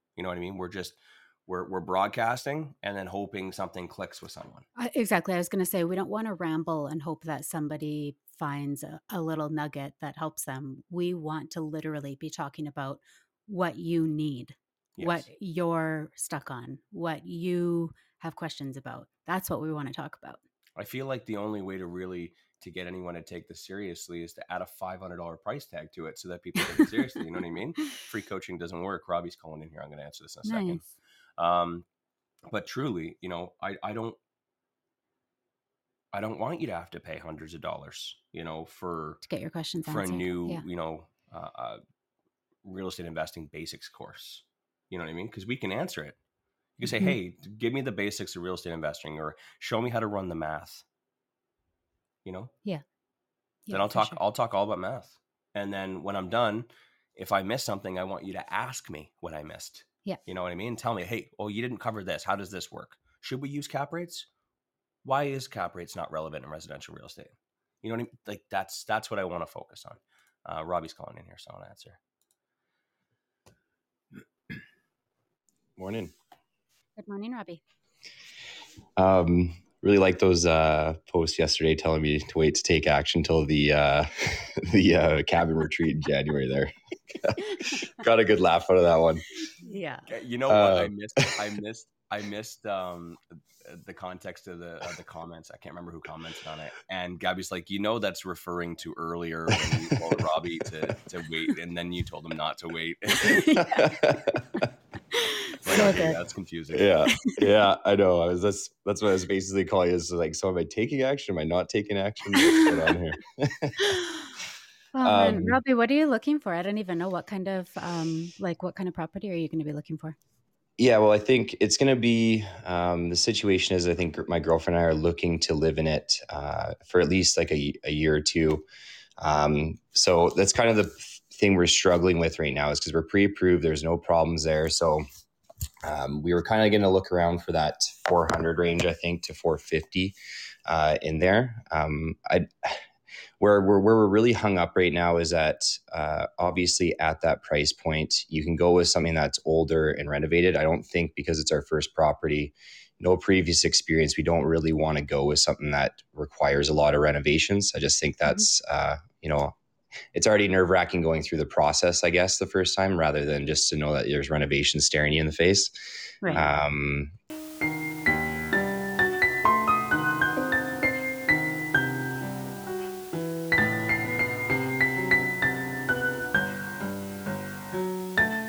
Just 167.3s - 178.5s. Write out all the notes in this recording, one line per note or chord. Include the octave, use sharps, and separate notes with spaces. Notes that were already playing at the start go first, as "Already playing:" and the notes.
Already playing: D#4
D#3 C7
D#2 B6
G3 A6
F#4 A6
B6
A3 C6
D#6
D#3 F#6
G6
C4
A6
C4 C7
D#3 B6
C3 G6
G3
F#4
E3
B6
A2 A6
C7
B3
C7
C3 C7
B6
F#3
B6
C3 A6
B3 F#6
G1 G6
G2
G1
F#3
A3 A6